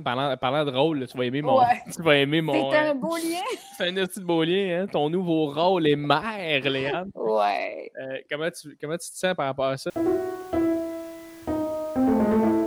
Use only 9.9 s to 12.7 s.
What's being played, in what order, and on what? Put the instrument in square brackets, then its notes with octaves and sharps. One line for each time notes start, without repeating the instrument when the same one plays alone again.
[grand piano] E4
F#4
E4
D#4
C4
A3
G#3
A3
E4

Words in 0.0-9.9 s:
Parlant, parlant de rôle, tu vas aimer mon. Tu vas aimer mon. C'est un beau lien. c'est un petit beau lien, hein. Ton nouveau rôle est mère, Léane. Ouais. Euh, comment, tu, comment tu te sens par rapport à ça?